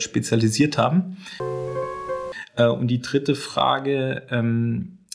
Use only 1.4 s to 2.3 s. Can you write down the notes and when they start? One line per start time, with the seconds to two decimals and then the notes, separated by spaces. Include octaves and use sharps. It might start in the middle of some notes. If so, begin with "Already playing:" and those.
Already playing: C3 F#3 F#4 A4 C5
1.67 C#5
1.75 C5
1.82 C#5
2.08 C5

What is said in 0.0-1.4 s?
spezialisiert haben.